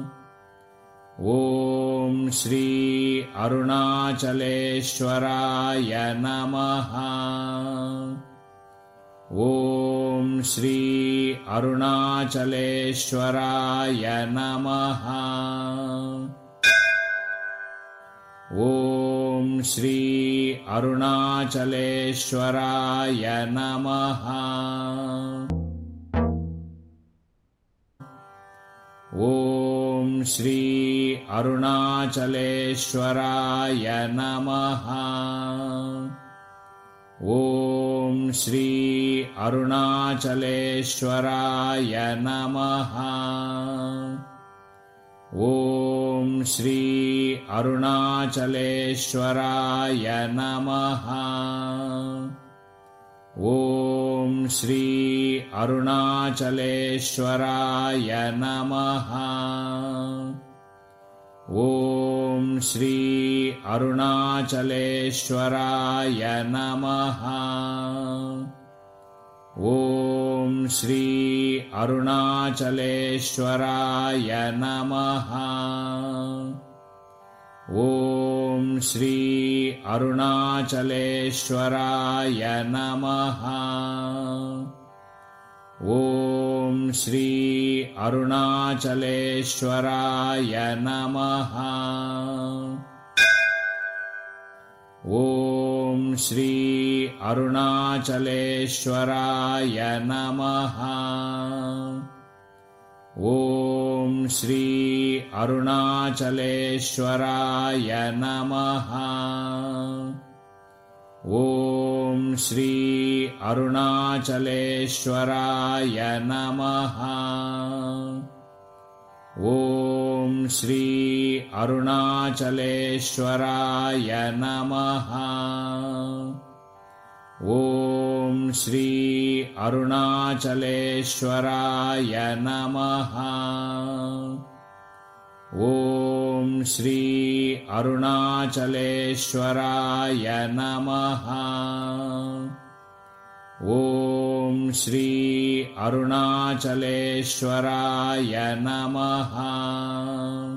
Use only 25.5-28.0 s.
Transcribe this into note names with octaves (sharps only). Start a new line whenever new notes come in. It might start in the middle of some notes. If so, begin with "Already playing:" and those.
Already playing: E2 E3 A#3 C4
E2 E3 A#3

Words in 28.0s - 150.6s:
ॐ श्री अरुणाचलेश्वराय नमः। ॐ श्री अरुणाचलेश्वराय नमः। ॐ श्री अरुणाचलेश्वराय नमः। ॐ श्री अरुणाचलेश्वराय नमः। ॐ श्री अरुणाचलेश्वराय नमः। ॐ श्री अरुणाचलेश्वराय नमः। ॐ श्री अरुणाचलेश्वराय नमः। ॐ श्री अरुणाचलेश्वराय नमः। ॐ श्री अरुणाचलेश्वराय नमः। ॐ श्री अरुणाचलेश्वराय नमः। ॐ श्री अरुणाचलेश्वराय नमः। ॐ श्री अरुणाचलेश्वराय नमः। ॐ श्री अरुणाचलेश्वराय नमः। ॐ श्री अरुणाचलेश्वराय नमः। ॐ श्री अरुणाचलेश्वराय नमः।